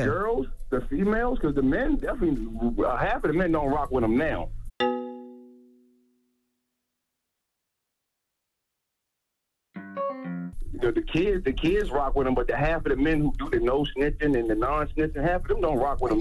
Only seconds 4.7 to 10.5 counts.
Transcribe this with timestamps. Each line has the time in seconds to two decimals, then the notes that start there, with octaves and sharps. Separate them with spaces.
4.80 B3 F#4 B4 G#5
9.76 G2
9.97 C#5
10.10 C4
10.24 F2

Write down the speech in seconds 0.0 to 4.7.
girls, the females, because the men definitely uh, half of the men don't rock with him now.